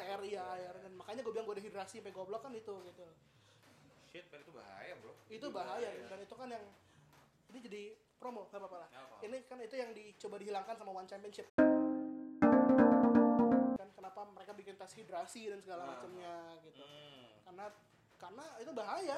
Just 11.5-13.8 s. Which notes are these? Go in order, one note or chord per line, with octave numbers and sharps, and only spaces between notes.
C4 D#4
A#3 D4
C4
C4
A#3 D4
C4
A#3
A#3 D4
A#3
C4